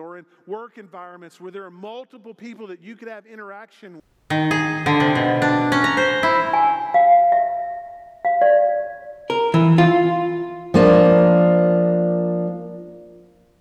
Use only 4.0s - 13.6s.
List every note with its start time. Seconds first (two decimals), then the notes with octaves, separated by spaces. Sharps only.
4.30 D#3
4.51 G#4
4.86 D3
5.00 C3
5.15 B2
5.42 D4
5.72 C#4
5.84 A#5
5.97 C5
6.23 E4
6.53 G#5
6.94 F5
7.32 E5
8.25 F5
8.42 D5
9.30 A#4
9.54 E3
9.78 F4
10.74 F3 A#3 D4